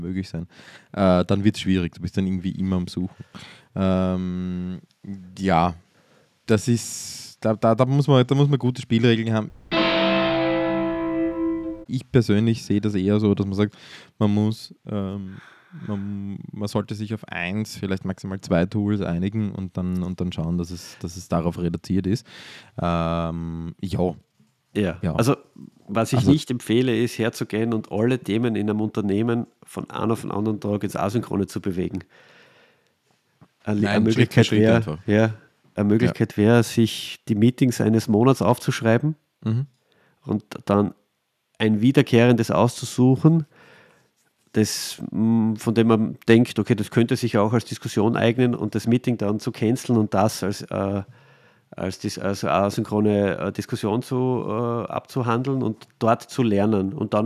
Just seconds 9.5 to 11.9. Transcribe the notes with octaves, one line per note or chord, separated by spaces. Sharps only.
E4 C5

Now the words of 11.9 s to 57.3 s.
Ich persönlich sehe das eher so, dass man sagt, man muss ähm, man, man, sollte sich auf eins, vielleicht maximal zwei Tools einigen und dann, und dann schauen, dass es, dass es darauf reduziert ist. Ähm, ja, ja. ja. Also, was ich also, nicht empfehle, ist herzugehen und alle Themen in einem Unternehmen von einem auf den anderen Tag ins Asynchrone zu bewegen. Eine, Nein, eine Möglichkeit wäre, ja, eine Möglichkeit ja. wäre, sich die Meetings eines Monats aufzuschreiben mhm. und dann ein wiederkehrendes auszusuchen, das, mm, von dem man denkt, okay, das könnte sich auch als Diskussion eignen und das Meeting dann zu canceln und das als äh, als, dis, als asynchrone äh, Diskussion zu, äh, abzuhandeln und dort zu lernen und dann